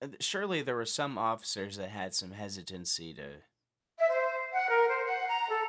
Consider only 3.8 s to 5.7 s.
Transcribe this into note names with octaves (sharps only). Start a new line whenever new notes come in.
E5
C5
F#5
A#4
C5
F#5
A#5
A4